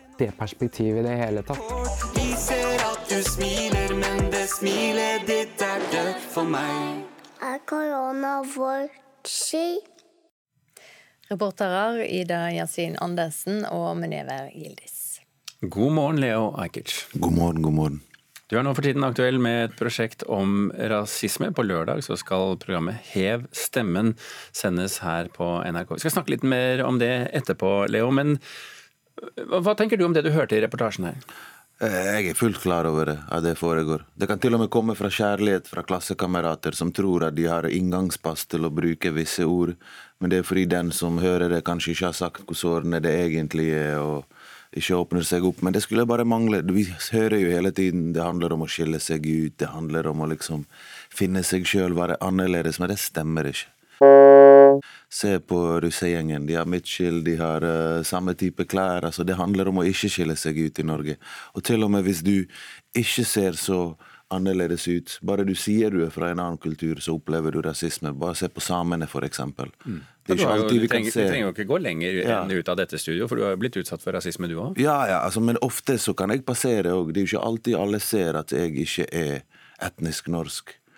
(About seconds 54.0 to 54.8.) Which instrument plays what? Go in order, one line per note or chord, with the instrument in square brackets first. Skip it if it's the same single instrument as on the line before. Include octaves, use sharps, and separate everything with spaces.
[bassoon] C#3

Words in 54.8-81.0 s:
Se på russegjengen. De har midtskill, de har uh, samme type klær. altså Det handler om å ikke skille seg ut i Norge. Og til og med hvis du ikke ser så annerledes ut. Bare du sier du er fra en annen kultur, så opplever du rasisme. Bare se på samene, f.eks. Det er ikke alltid jo, vi kan trenger, du trenger jo ikke gå lenger Ja. enn ut av dette studio, for du har jo blitt utsatt for rasisme du òg. Ja, ja, altså, men ofte så kan jeg passere òg. Det er jo ikke alltid alle ser at jeg ikke er etnisk norsk.